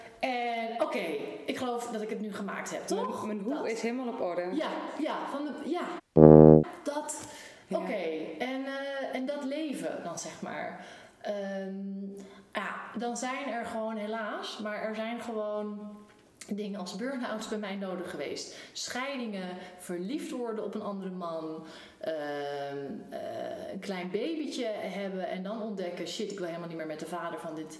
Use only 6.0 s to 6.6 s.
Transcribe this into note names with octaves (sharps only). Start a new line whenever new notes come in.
D#2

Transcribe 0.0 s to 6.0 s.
En oké, ik geloof dat ik het nu gemaakt heb, toch? Mijn, mijn hoe is helemaal op orde. Ja, ja, van de, ja